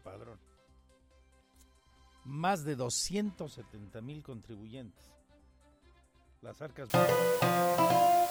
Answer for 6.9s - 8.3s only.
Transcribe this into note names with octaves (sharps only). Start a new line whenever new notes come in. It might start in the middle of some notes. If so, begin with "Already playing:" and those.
F3
B4
F3
E4
F4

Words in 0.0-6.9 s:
padrón. Más de 270 mil contribuyentes. Las arcas